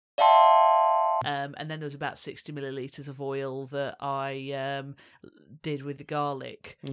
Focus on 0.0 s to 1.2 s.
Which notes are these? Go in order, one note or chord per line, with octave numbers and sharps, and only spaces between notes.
D5 E5 F5 G5 A5 C6